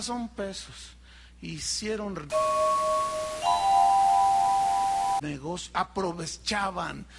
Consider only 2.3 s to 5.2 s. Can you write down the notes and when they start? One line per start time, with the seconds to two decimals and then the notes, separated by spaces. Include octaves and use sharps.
2.32 D#5 C#6
3.42 F5 G5 A5 B5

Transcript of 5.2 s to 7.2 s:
negocio, aprovechaban,